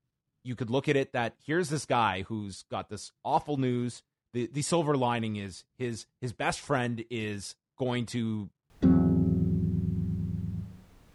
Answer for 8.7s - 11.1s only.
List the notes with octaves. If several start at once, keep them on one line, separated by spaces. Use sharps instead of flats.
G#1 E2 F#3 C4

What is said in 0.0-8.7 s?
you could look at it that here's this guy who's got this awful news the the silver lining is his his best friend is going to